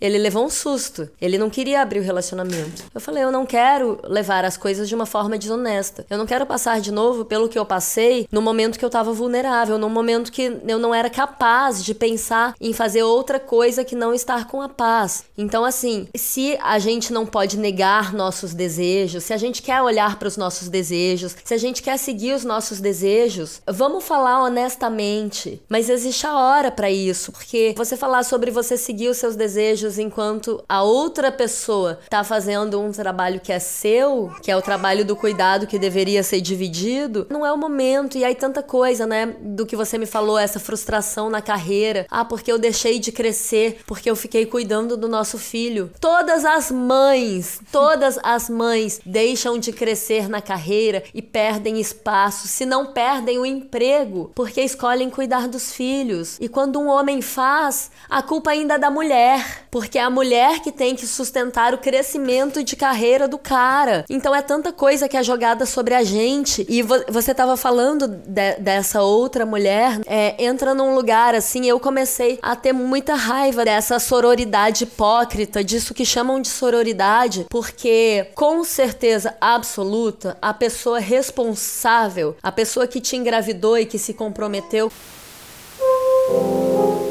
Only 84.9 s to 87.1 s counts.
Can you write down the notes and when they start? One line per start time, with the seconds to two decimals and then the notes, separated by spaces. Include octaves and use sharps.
85.81 C5
86.27 F2 C3 G3 C4 B4
86.75 G#4